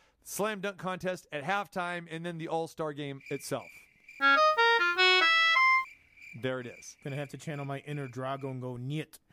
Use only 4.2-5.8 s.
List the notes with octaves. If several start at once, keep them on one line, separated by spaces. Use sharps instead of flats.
C#4
D#5
A#4
F4
F#4
E5
C6